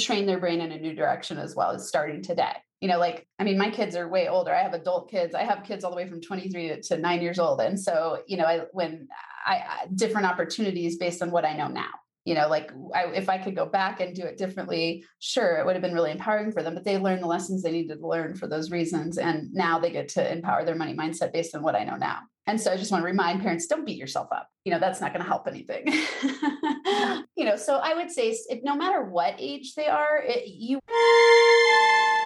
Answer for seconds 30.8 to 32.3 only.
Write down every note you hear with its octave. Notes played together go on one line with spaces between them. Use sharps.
A#4 C6 A6 C7
A5